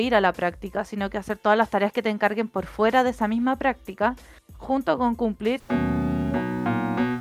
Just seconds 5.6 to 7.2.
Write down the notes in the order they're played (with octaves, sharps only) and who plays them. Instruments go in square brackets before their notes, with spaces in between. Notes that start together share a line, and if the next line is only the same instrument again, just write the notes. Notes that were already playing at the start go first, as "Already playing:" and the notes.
[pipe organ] D#2 D#3 F#3 A3 C#4 [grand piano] B2
[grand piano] B2 [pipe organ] F#3 B3 D#4
[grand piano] A#2
B2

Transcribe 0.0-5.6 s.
ir a la práctica, sino que hacer todas las tareas que te encarguen por fuera de esa misma práctica, junto con cumplir